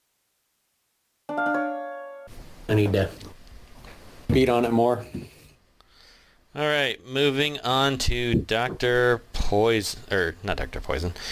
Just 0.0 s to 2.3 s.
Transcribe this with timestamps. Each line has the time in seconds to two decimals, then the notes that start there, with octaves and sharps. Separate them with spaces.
1.29 D4
1.37 F5
1.46 D4
1.54 C#5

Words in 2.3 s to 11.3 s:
I need to beat on it more. All right, moving on to Doctor Poison, or not Doctor Poison,